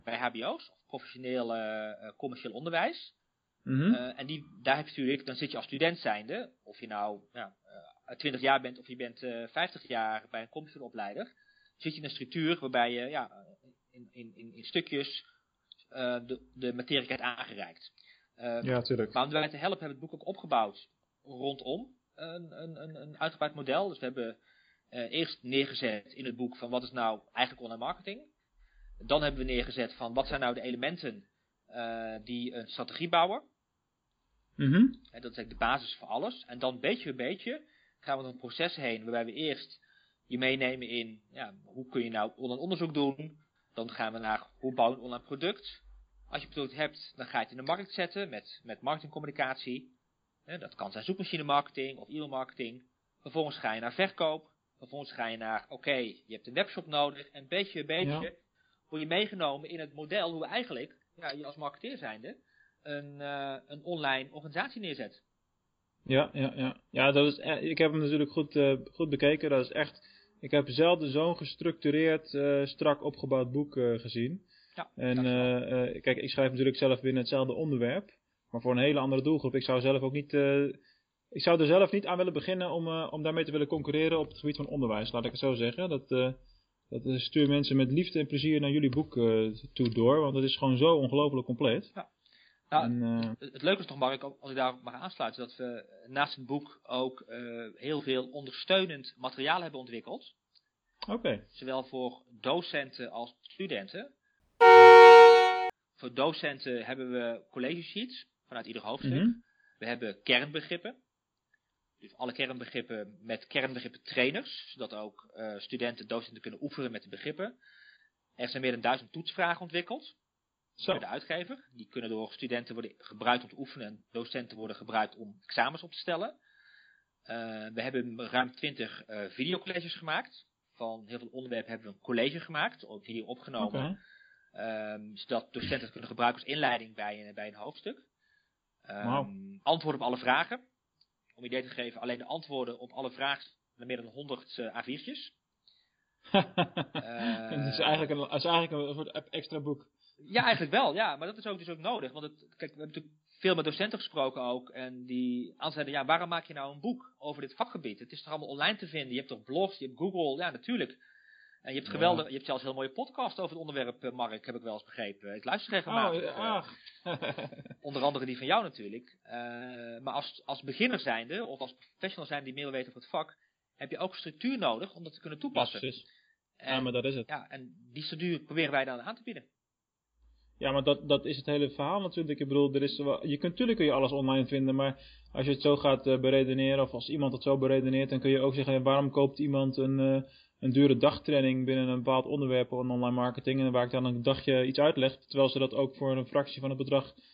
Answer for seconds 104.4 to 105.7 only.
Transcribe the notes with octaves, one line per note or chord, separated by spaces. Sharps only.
F#4 A#4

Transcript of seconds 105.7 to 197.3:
Voor docenten hebben we college sheets vanuit ieder hoofdstuk. Mhm. We hebben kernbegrippen. Dus alle kernbegrippen met kernbegrippen trainers, zodat ook eh, studenten, docenten kunnen oefenen met de begrippen. Er zijn meer dan duizend toetsvragen ontwikkeld zo. door de uitgever. Die kunnen door studenten worden gebruikt om te oefenen en docenten worden gebruikt om examens op te stellen. Eh, we hebben ruim 20 eh videocolleges gemaakt. Van heel veel onderwerpen hebben we een college gemaakt, ook video opgenomen. Ehm, zodat docenten het kunnen gebruiken als inleiding bij een, bij een hoofdstuk. Ehm. Antwoorden op alle vragen. Om idee te geven, alleen de antwoorden op alle vragen zijn meer dan 100 eh, A4'tjes. het is eigenlijk een, is eigenlijk een soort extra boek. Ja, eigenlijk wel, ja. Maar dat is ook dus ook nodig. Want het, kijk, we hebben natuurlijk veel met docenten gesproken ook. En die zeiden, ja, waarom maak je nou een boek over dit vakgebied? Het is toch allemaal online te vinden? Je hebt toch blogs, je hebt Google, ja, natuurlijk. En je hebt geweldig, je hebt zelfs een heel mooie podcast over het onderwerp, eh, Mark, heb ik wel eens begrepen. Ik luister regelmatig. Oh, eh, ach. Onder andere die van jou natuurlijk. Eh, maar als, als beginner zijnde, of als professional zijnde die meer weten over het vak, heb je ook structuur nodig om dat te kunnen Ja, toepassen. precies. en, Ja, maar dat is het. ja, en die structuur proberen wij dan aan te bieden. Ja, maar dat, dat is het hele verhaal natuurlijk. Ik bedoel, er is wel, je kunt, natuurlijk kun je alles online vinden, maar als je het zo gaat eh, beredeneren, of als iemand het zo beredeneert, dan kun je ook zeggen, waarom koopt iemand een, eh, een dure dagtraining binnen een bepaald onderwerp een online marketing, en waar ik dan een dagje iets uitleg, terwijl ze dat ook voor een fractie van het bedrag